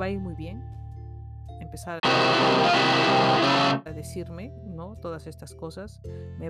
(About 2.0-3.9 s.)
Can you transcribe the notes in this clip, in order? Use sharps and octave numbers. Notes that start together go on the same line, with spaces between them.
C3 D#3 G3 E4 F#4
C3 D#3 G3
F4
C3 D#3 G3 E4 F#4
C3 D#3 G3
C#3 F#3 A3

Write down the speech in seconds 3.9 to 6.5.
a decirme, ¿no? Todas estas cosas, me